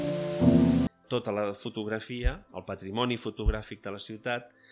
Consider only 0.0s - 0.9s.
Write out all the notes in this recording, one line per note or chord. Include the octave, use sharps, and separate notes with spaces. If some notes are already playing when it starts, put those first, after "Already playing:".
Already playing: D3 F3 D4
E2 C3 F3 A#3